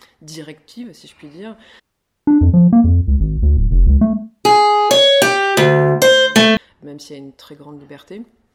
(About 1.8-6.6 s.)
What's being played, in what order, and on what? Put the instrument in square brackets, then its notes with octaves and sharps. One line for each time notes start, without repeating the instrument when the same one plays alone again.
[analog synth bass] D4
F2
F3
A#3
F2
C#2
G#1
D2
D1
F1
C#2
A3
[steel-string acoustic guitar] G#4
C#5
G4
D2
C5
A3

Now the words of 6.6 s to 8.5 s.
même s'il y a une très grande liberté.